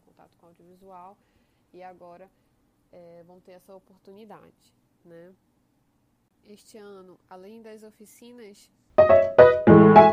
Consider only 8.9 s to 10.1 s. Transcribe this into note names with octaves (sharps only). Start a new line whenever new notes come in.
D#5
C#5 E5
B4 D#5
A2 E3 G#3
E5 G#5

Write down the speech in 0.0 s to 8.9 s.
contato com audiovisual e agora é, vão ter essa oportunidade, né? Este ano, além das oficinas